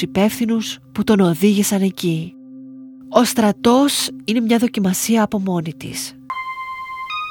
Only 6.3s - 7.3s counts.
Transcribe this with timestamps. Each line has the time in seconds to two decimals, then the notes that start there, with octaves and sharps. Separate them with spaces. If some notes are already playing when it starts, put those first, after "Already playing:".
Already playing: C6
7.10 D#6